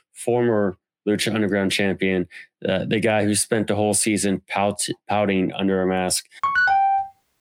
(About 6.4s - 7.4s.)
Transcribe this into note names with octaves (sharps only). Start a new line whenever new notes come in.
C#6
F#6
G5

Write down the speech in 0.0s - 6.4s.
former Lucha Underground champion, uh, the guy who spent the whole season pout, pouting under a mask.